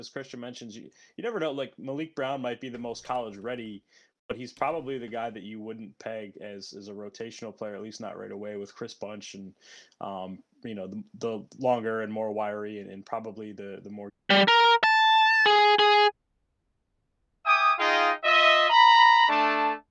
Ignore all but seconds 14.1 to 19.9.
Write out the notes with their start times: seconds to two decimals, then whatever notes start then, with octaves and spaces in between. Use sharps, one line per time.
14.30 G3
14.48 A#4
14.84 A5
15.46 G#4
15.79 G#4
17.46 E5 G5 G#5 D6 D#6
17.79 D#4 F4 G#4 D#5 F5 G5
18.24 F4 D#5 E5
18.70 A#5 B5
19.29 A3 D4 A5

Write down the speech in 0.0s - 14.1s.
As Christian mentions, you you never know. Like Malik Brown might be the most college ready, but he's probably the guy that you wouldn't peg as as a rotational player, at least not right away. With Chris Bunch and um, you know the, the longer and more wiry and, and, probably the the more